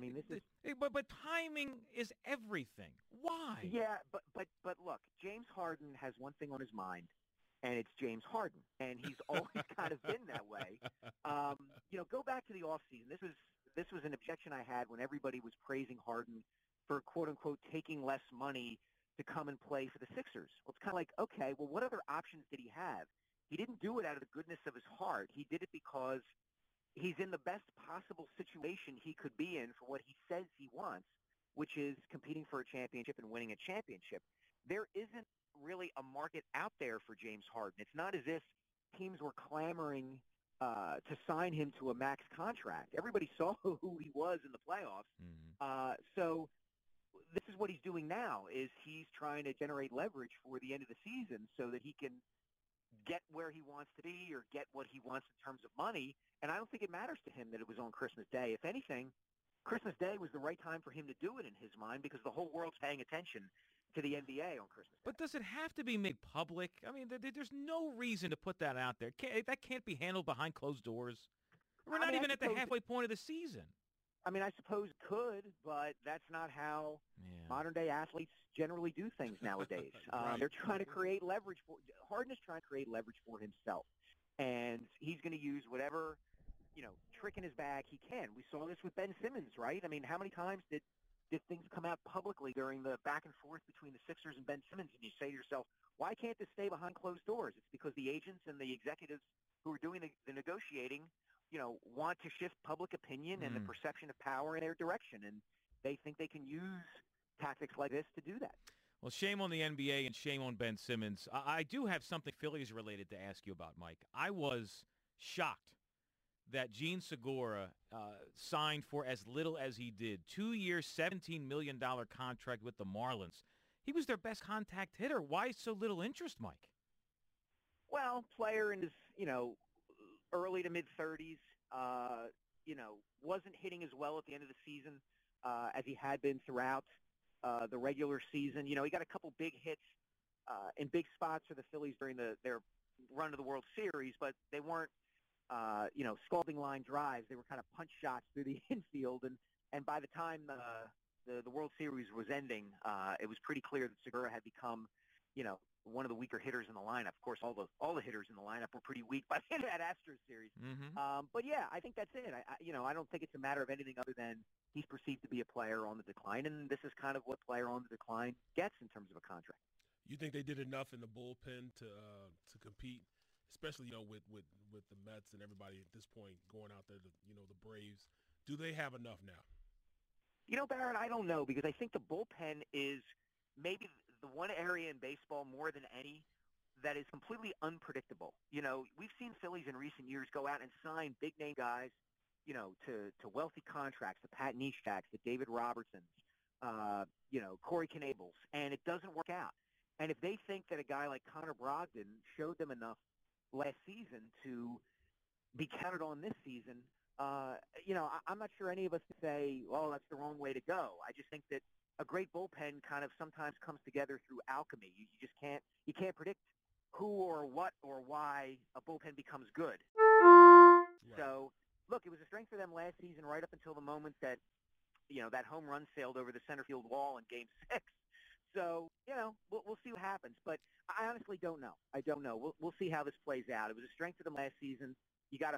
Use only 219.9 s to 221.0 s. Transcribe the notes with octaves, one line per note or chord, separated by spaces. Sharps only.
A4
F4